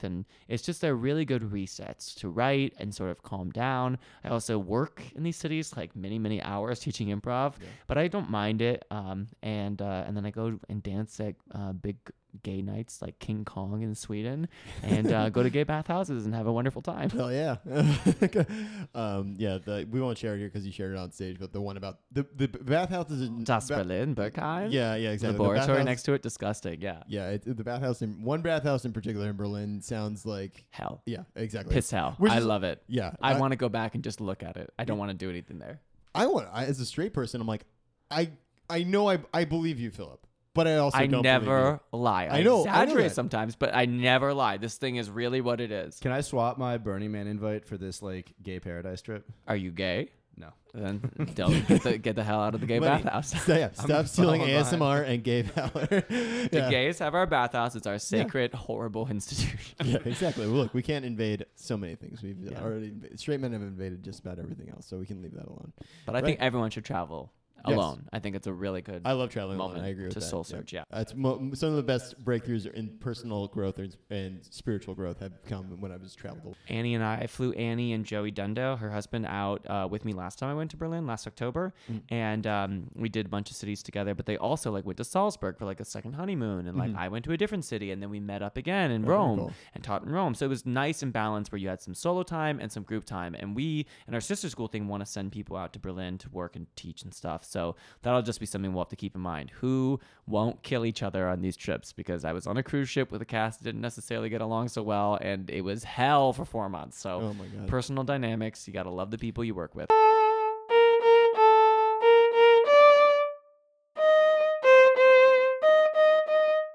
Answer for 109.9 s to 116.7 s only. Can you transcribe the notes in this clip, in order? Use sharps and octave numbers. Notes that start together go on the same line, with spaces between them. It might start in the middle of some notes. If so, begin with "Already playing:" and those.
Already playing: A4
A#4
A#4
A4
A#4
A#4
D5
D#5
C5
C5
D#5
D#5
D#5